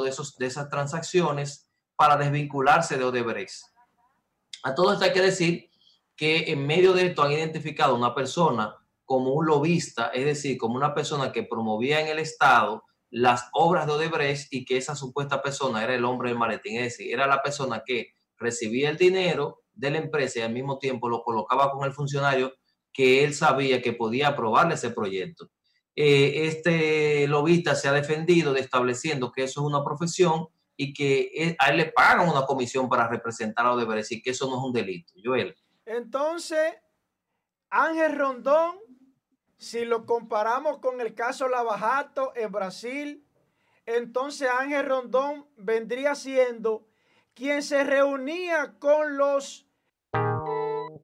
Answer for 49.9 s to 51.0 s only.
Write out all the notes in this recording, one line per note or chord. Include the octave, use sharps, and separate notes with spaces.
A#2 D#3 G4 G#4
A4 B5